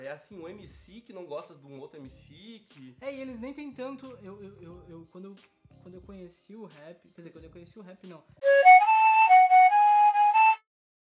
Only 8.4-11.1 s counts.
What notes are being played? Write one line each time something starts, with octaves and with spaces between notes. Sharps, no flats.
C#5
F#5
G#5
A5
F#5
F#5
G#5
G#5
A5